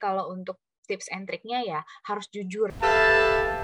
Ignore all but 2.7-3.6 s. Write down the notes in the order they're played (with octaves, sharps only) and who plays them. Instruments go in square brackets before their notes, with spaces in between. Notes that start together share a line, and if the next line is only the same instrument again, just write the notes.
[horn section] G4 A4 B4 E5 F5 A5